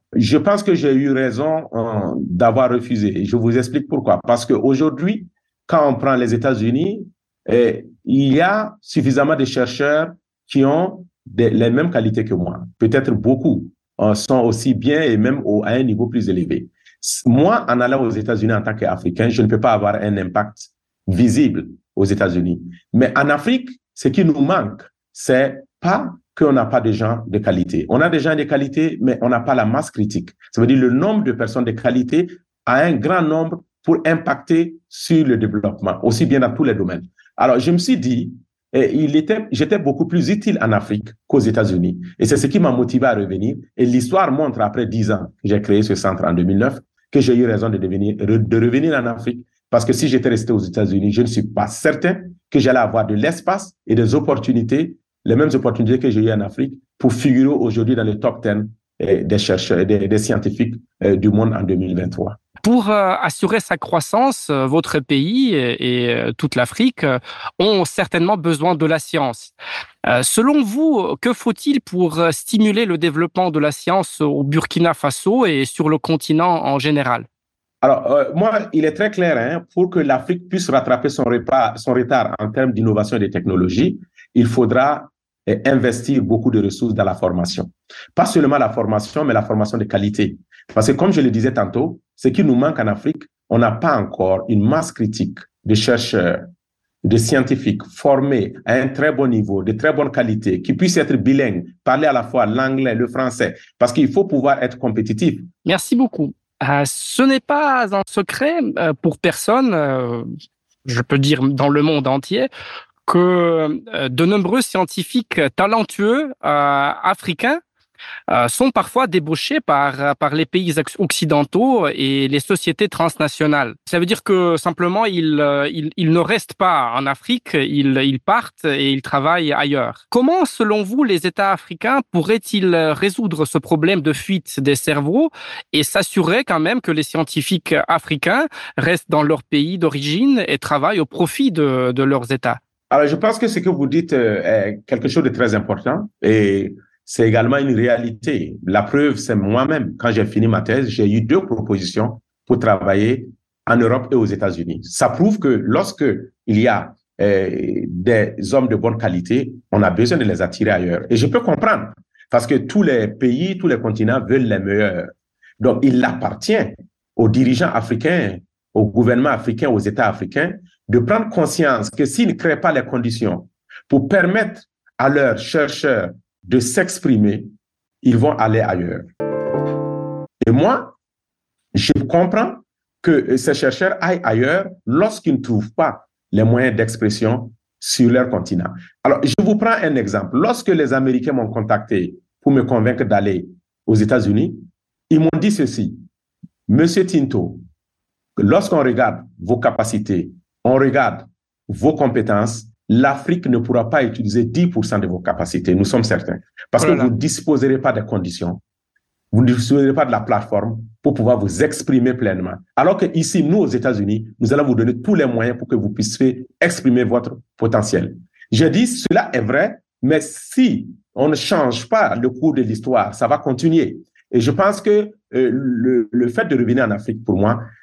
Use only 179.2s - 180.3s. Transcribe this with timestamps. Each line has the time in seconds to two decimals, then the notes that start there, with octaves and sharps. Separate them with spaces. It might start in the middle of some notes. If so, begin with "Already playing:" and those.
Already playing: D3 A3 E4 A4 C5 D5
179.32 C5
179.46 C5
179.54 D3 C4 E4 A4